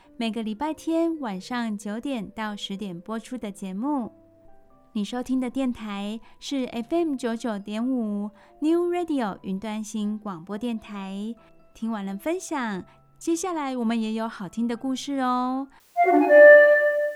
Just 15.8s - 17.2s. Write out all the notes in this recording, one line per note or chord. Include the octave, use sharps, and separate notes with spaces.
F5
F#4
D4
G#5
D5